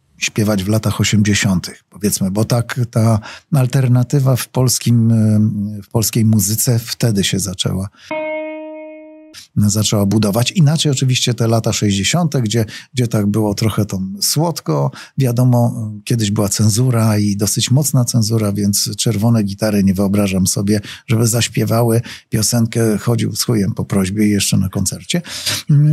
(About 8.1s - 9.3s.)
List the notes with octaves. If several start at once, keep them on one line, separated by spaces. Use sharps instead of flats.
D#4